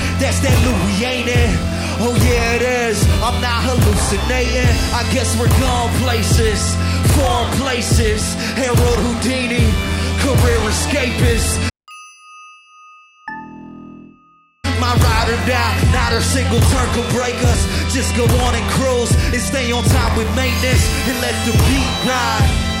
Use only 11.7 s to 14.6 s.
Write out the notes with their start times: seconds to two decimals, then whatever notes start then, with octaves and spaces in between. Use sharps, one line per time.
11.88 D#6 E7
13.28 E1 A5